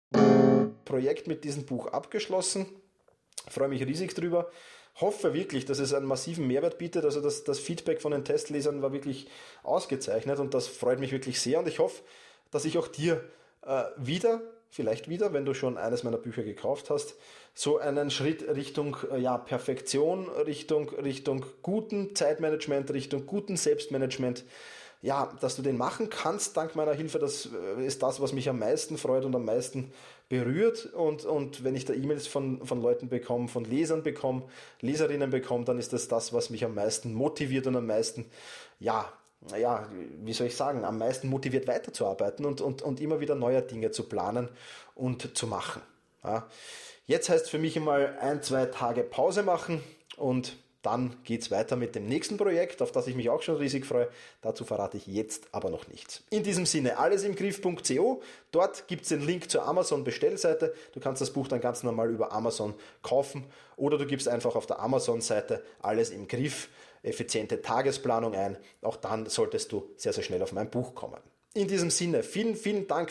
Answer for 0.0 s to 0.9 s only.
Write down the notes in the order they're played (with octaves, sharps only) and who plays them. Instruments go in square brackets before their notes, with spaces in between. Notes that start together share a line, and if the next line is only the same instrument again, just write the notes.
[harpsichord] A1 G#2 [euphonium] C3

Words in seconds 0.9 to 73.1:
Projekt mit diesem Buch abgeschlossen. Ich freue mich riesig drüber. Hoffe wirklich, dass es einen massiven Mehrwert bietet. Also das, das Feedback von den Testlesern war wirklich ausgezeichnet und das freut mich wirklich sehr. Und ich hoffe, dass ich auch dir äh, wieder vielleicht wieder, wenn du schon eines meiner Bücher gekauft hast, so einen Schritt Richtung äh, ja, Perfektion, Richtung, Richtung guten Zeitmanagement, Richtung guten Selbstmanagement, ja, dass du den machen kannst dank meiner Hilfe, das äh, ist das, was mich am meisten freut und am meisten berührt. Und, und wenn ich da E-Mails von, von Leuten bekomme, von Lesern bekomme, Leserinnen bekomme, dann ist das das, was mich am meisten motiviert und am meisten, ja, ja, wie soll ich sagen, am meisten motiviert weiterzuarbeiten und, und, und immer wieder neue Dinge zu planen und zu machen. Ja. Jetzt heißt für mich einmal ein, zwei Tage Pause machen und dann geht's weiter mit dem nächsten Projekt, auf das ich mich auch schon riesig freue. Dazu verrate ich jetzt aber noch nichts. In diesem Sinne, alles im Griff.co. Dort gibt's den Link zur Amazon Bestellseite. Du kannst das Buch dann ganz normal über Amazon kaufen oder du gibst einfach auf der Amazon-Seite alles im Griff, effiziente Tagesplanung ein. Auch dann solltest du sehr, sehr schnell auf mein Buch kommen. In diesem Sinne, vielen, vielen Dank